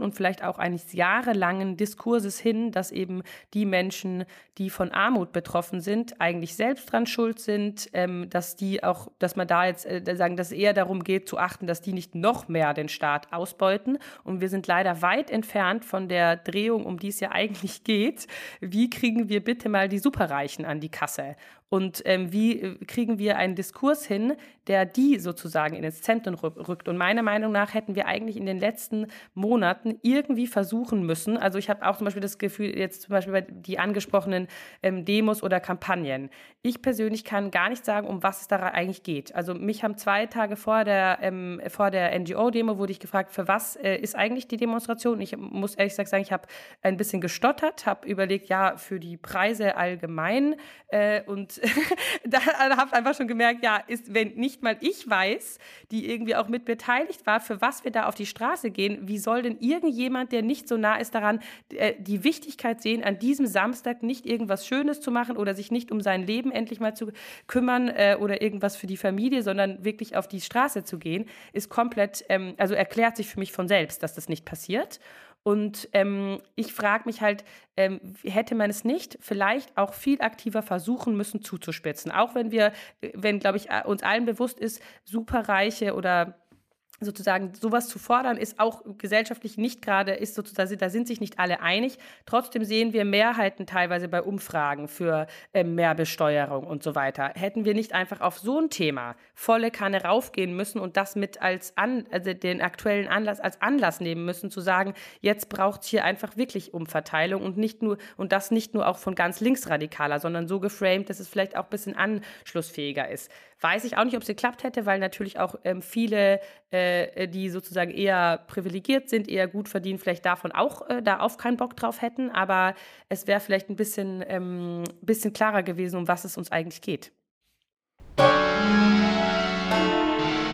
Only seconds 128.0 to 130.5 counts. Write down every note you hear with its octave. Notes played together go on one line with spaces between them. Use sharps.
D3 F#3 C#4 C#5 G5
G#3 G#5 G#6
E5 F#5
A3 D#4 F4 A4
A2 D#3 F#5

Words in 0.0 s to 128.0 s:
und vielleicht auch eines jahrelangen Diskurses hin, dass eben die Menschen, die von Armut betroffen sind, eigentlich selbst dran schuld sind, ähm, dass die auch, dass man da jetzt äh, sagen, dass es eher darum geht zu achten, dass die nicht noch mehr den Staat ausbeuten. Und wir sind leider weit entfernt von der Drehung, um die es ja eigentlich geht. Wie kriegen wir bitte mal die Superreichen an die Kasse? Und ähm, wie äh, kriegen wir einen Diskurs hin, der die sozusagen in ins Zentrum rückt. Und meiner Meinung nach hätten wir eigentlich in den letzten Monaten irgendwie versuchen müssen, also ich habe auch zum Beispiel das Gefühl, jetzt zum Beispiel bei die angesprochenen ähm, Demos oder Kampagnen. Ich persönlich kann gar nicht sagen, um was es da eigentlich geht. Also mich haben zwei Tage vor der, ähm, vor der NGO-Demo wurde ich gefragt, für was äh, ist eigentlich die Demonstration? Ich muss ehrlich gesagt sagen, ich habe ein bisschen gestottert, habe überlegt, ja, für die Preise allgemein äh, und da habe einfach schon gemerkt, ja, ist, wenn nicht mal ich weiß, die irgendwie auch mit beteiligt war, für was wir da auf die Straße gehen, wie soll denn irgendjemand, der nicht so nah ist daran, äh, die Wichtigkeit sehen, an diesem Samstag nicht irgendwas Schönes zu machen oder sich nicht um sein Leben endlich mal zu kümmern äh, oder irgendwas für die Familie, sondern wirklich auf die Straße zu gehen, ist komplett, ähm, also erklärt sich für mich von selbst, dass das nicht passiert. Und ähm, ich frage mich halt, ähm, hätte man es nicht vielleicht auch viel aktiver versuchen müssen zuzuspitzen? Auch wenn wir, äh, wenn, glaube ich, uns allen bewusst ist, superreiche oder sozusagen sowas zu fordern, ist auch gesellschaftlich nicht gerade, ist sozusagen, da sind sich nicht alle einig. Trotzdem sehen wir Mehrheiten teilweise bei Umfragen für äh, mehr Besteuerung und so weiter. Hätten wir nicht einfach auf so ein Thema volle Kanne raufgehen müssen und das mit als an, also den aktuellen Anlass als Anlass nehmen müssen, zu sagen, jetzt braucht hier einfach wirklich Umverteilung und nicht nur, und das nicht nur auch von ganz linksradikaler, sondern so geframed, dass es vielleicht auch ein bisschen anschlussfähiger ist. Weiß ich auch nicht, ob es geklappt hätte, weil natürlich auch ähm, viele, äh, die sozusagen eher privilegiert sind, eher gut verdienen, vielleicht davon auch äh, da auf keinen Bock drauf hätten. Aber es wäre vielleicht ein bisschen, ähm, bisschen klarer gewesen, um was es uns eigentlich geht.